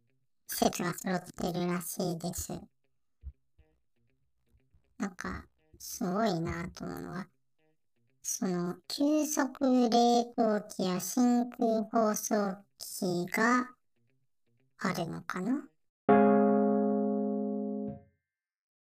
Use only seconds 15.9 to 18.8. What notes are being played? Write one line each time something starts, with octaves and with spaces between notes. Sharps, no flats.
G#3 C4 G#4 C#5 F5